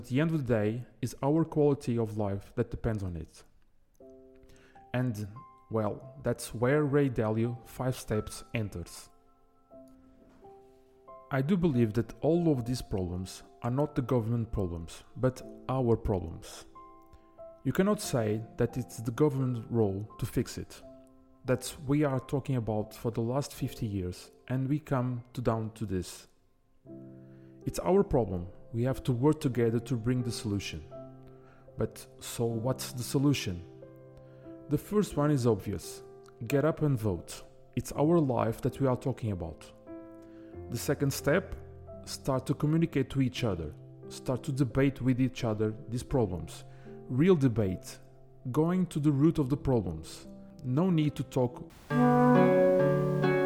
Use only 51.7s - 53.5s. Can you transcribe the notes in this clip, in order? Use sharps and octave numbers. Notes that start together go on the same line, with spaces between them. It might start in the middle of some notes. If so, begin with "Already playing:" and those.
D3 B3
F#3 C#4 F#4
D3
F#3 C#4 F#4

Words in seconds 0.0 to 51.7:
the end of the day it's our quality of life that depends on it. And well, that's where Ray Dalio 5 steps enters. I do believe that all of these problems are not the government problems, but our problems. You cannot say that it's the government's role to fix it that we are talking about for the last 50 years and we come to down to this. It's our problem. We have to work together to bring the solution. But so what's the solution? The first one is obvious. Get up and vote. It's our life that we are talking about. The second step, start to communicate to each other. Start to debate with each other these problems. Real debate, going to the root of the problems no need to talk